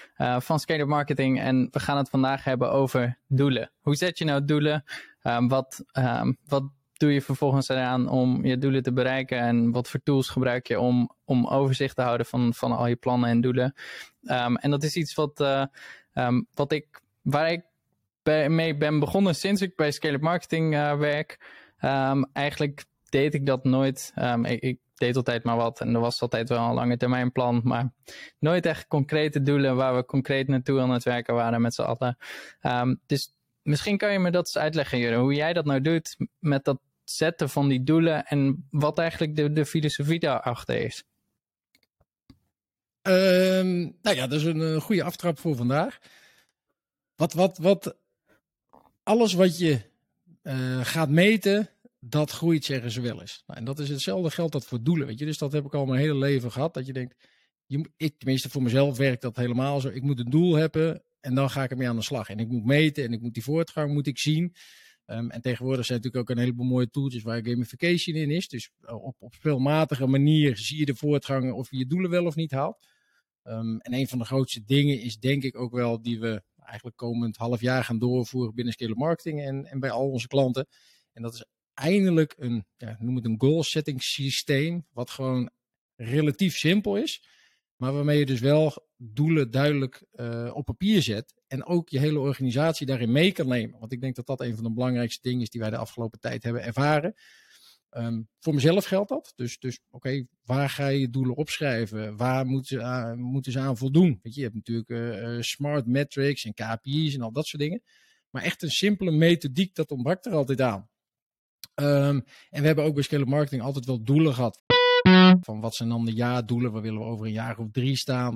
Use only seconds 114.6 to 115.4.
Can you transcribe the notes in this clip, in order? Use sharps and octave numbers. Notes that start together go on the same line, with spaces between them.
B4
F#3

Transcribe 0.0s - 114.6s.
uh, van Scale Marketing en we gaan het vandaag hebben over doelen. Hoe zet je nou doelen? Um, wat, um, wat doe je vervolgens eraan om je doelen te bereiken en wat voor tools gebruik je om, om overzicht te houden van, van al je plannen en doelen? Um, en dat is iets wat, uh, wat ik, waar ik mee ben begonnen sinds ik bij Scale Marketing uh, werk. Um, eigenlijk deed ik dat nooit. Um, ik, deed altijd maar wat en er was altijd wel een lange termijn plan, maar nooit echt concrete doelen waar we concreet naartoe aan het werken waren met z'n allen. Um, dus misschien kan je me dat eens uitleggen, Jure, hoe jij dat nou doet met dat zetten van die doelen en wat eigenlijk de, de filosofie daarachter is. Nou ja, dat is een, een goede aftrap voor vandaag. Wat, wat, wat alles wat je uh, gaat meten, dat groeit, zeggen ze wel eens. Nou, en dat is hetzelfde geldt dat voor doelen, weet je. Dus dat heb ik al mijn hele leven gehad, dat je denkt, je, ik, tenminste voor mezelf werkt dat helemaal zo. Ik moet een doel hebben en dan ga ik ermee aan de slag. En ik moet meten en ik moet die voortgang moet ik zien. Um, en tegenwoordig zijn natuurlijk ook een heleboel mooie tooltjes waar gamification in is. Dus op, op speelmatige manier zie je de voortgang of je je doelen wel of niet haalt. Um, en een van de grootste dingen is denk ik ook wel die we eigenlijk komend half jaar gaan doorvoeren binnen Scale Marketing en, en bij al onze klanten. En dat is eindelijk een, ja, noem het een goal setting systeem, wat gewoon relatief simpel is, maar waarmee je dus wel doelen duidelijk uh, op papier zet en ook je hele organisatie daarin mee kan nemen. Want ik denk dat dat een van de belangrijkste dingen is die wij de afgelopen tijd hebben ervaren. Um, voor mezelf geldt dat. Dus, dus oké, waar ga je doelen opschrijven? Waar moeten ze aan, moeten ze aan voldoen? Weet je, je hebt natuurlijk uh, smart metrics en KPI's en al dat soort dingen. Maar echt een simpele methodiek, dat ontbrak er altijd aan. Um, en we hebben ook bij Scale Marketing altijd wel doelen gehad.